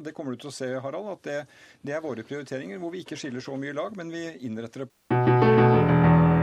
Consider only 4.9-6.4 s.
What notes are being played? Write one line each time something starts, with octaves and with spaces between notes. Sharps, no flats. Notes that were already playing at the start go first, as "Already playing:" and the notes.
B2
B2
A3
B2
E1
E1
E2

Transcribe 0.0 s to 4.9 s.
Og det kommer du til å se, Harald, at det, det er våre prioriteringer, hvor vi ikke skiller så mye lag, men vi innretter det